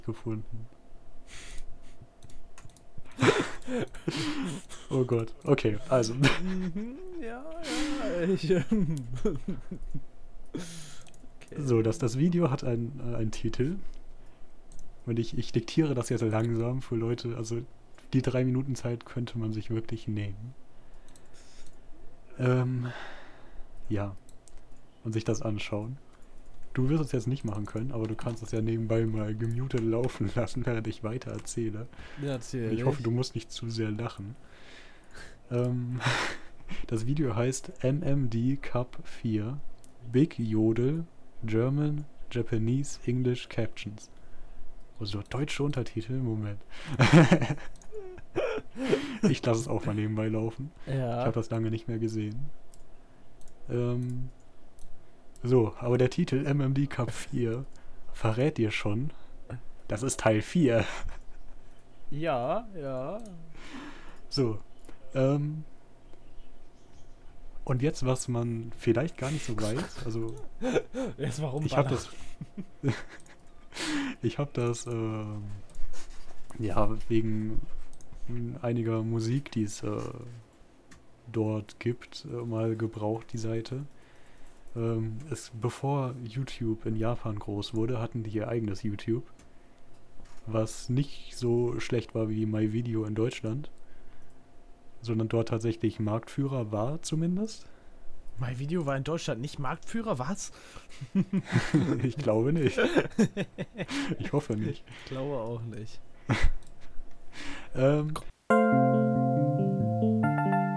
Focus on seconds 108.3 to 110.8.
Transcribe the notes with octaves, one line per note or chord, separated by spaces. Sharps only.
A3 C5 F5
C3
A3
C3
D3
G3
A2
A3
D3 F5 A5
F5 A5
G3
F5 A5